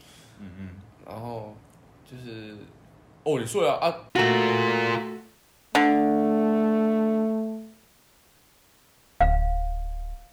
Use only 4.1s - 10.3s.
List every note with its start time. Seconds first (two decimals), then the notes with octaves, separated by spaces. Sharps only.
4.16 A3 F4 F#4 A#4
5.75 D3 A3
9.21 D1 F5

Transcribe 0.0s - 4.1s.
嗯嗯，然后就是哦你睡啊啊，